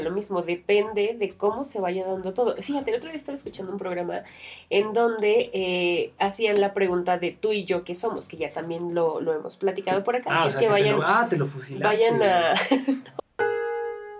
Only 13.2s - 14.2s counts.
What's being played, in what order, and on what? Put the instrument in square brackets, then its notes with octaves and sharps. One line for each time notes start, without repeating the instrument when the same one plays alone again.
[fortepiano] G#4 F#6 [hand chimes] A#4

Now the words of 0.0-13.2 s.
lo mismo, depende de cómo se vaya dando todo. Fíjate, el otro día estaba escuchando un programa en donde eh, hacían la pregunta de tú y yo qué somos, que ya también lo, hemos platicado por acá. Ah, Así es que vayan, ah, te lo fusilaste. Vayan a,